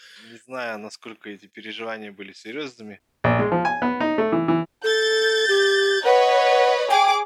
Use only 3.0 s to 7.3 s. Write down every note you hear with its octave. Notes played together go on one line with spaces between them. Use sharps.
A#1
G#3
F3
G#5
B3
D#4
A3
E3
E3
A4 G6 A6
G4
B4 C#5 D#5 F#5
G#4 G5 D6